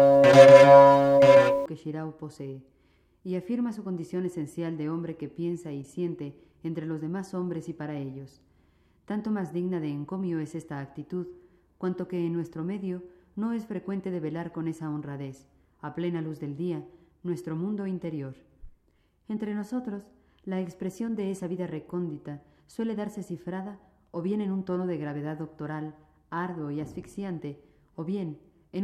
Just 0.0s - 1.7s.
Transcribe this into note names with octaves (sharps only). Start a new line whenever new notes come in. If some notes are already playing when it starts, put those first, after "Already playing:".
Already playing: C#3
B2
C3
C3
C#3
C3
B2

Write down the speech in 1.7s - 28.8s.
que Shirao posee y afirma su condición esencial de hombre que piensa y siente entre los demás hombres y para ellos. Tanto más digna de encomio es esta actitud, cuanto que en nuestro medio no es frecuente de velar con esa honradez, a plena luz del día, nuestro mundo interior. Entre nosotros, la expresión de esa vida recóndita suele darse cifrada o bien en un tono de gravedad doctoral, arduo y asfixiante, o bien en